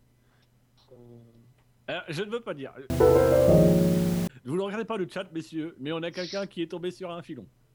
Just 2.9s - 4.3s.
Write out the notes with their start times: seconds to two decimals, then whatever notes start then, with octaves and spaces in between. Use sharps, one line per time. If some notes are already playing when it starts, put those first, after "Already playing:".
Already playing: E2 C3 E3 C4
3.00 A4 B4
3.15 A#4 C5
3.31 C5 D5
3.47 A#1 G#2 D#3 G#3 C#5 D#5